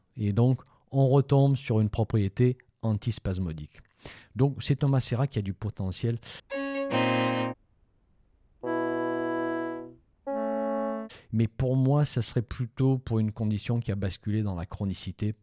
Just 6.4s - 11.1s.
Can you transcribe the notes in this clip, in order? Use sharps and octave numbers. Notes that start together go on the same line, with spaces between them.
C#4 C#5
A#2 C4 D#4
B2 E4
A3 C#4